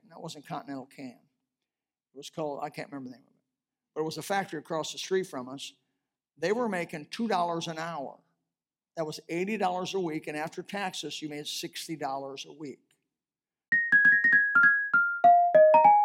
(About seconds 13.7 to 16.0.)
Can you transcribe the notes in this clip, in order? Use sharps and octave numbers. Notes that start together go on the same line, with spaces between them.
A#6
G#6
G#6
A#6
A#6
G#6
F6
G#6
F6
F5
D#5
A#5
G#5